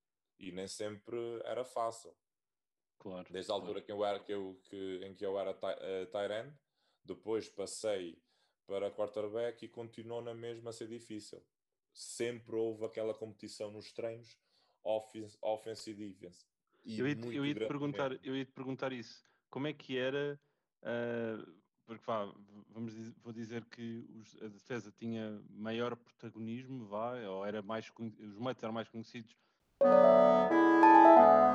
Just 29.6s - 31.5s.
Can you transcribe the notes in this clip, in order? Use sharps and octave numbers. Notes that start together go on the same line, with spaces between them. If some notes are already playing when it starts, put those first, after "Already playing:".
D2 D3 F#3 B3 C#5
D5
E5
D3 G#3 B3 E4
A5
G#5
E5
D2 D3 G#3 B3 F#5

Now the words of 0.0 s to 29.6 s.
E nem sempre era fácil. Claro. Desde a altura que eu era, que eu, que, em que eu era uh, Tyrant, depois passei para quarterback e continuou na mesma a ser difícil sempre houve aquela competição nos treinos, offense, offense e defense. E eu ia-te ia perguntar, eu ia -te perguntar isso. Como é que era? Uh, porque vá, vamos dizer, vou dizer que os, a defesa tinha maior protagonismo, vá, ou era mais os mates eram mais conhecidos